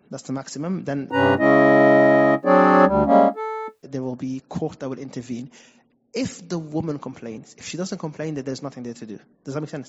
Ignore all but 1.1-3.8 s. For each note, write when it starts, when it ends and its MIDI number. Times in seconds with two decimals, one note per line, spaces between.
1.11 1.34 43
1.11 1.34 48
1.11 1.34 61
1.11 1.34 71
1.11 1.34 82
1.39 2.34 49
1.39 2.34 56
1.39 2.34 61
1.39 2.34 64
1.39 2.34 75
2.45 2.85 54
2.45 2.85 60
2.45 2.85 62
2.45 2.85 68
2.45 2.85 73
2.45 2.85 74
2.86 3.03 38
2.86 3.03 55
3.06 3.28 55
3.06 3.28 56
3.06 3.28 58
3.06 3.28 61
3.36 3.67 69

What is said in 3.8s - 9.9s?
there will be court that will intervene. If the woman complains, if she doesn't complain, then there's nothing there to do. Does that make sense?